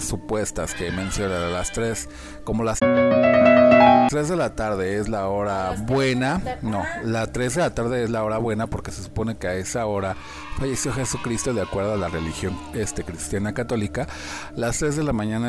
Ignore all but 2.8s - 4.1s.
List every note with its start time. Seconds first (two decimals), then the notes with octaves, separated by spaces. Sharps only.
2.81 B2 C#5
2.97 C#5
3.11 B2 D#5
3.23 E5
3.33 D#5
3.41 B2 E5
3.56 D#5
3.71 B2 E5
3.80 G#5
3.86 G5